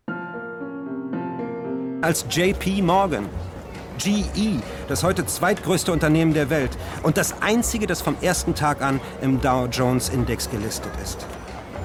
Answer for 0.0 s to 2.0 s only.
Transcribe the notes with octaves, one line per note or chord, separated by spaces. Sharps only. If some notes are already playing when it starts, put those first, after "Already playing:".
F3 F6
A#3
C#4
C3
F3
A#3
C3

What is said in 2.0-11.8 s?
als JP Morgan. GE, das heute zweitgrößte Unternehmen der Welt und das einzige, das vom ersten Tag an im Dow Jones Index gelistet ist.